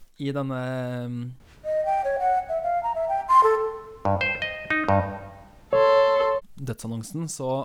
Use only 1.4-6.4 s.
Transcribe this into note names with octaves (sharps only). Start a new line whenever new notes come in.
D#5
G5
C#5
F#5
E5
F5
A#5
E5
G5
C6
A4
G2
C5
D#5
D#4
G2
A4 C#5 C6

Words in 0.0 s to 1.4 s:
i denne mm,